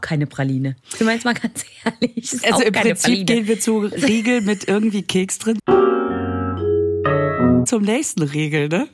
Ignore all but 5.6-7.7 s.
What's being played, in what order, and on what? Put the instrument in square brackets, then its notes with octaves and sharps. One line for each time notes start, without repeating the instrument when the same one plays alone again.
[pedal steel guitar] A#3 C4 C#4 [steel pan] F#4 G4
[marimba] F#2 F#3
E4 F4 G#4
[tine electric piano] D3 C#5 [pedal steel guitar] D#5 E5 [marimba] C#6
[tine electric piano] F2 B2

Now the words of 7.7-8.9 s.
zum nächsten Riegel, ne?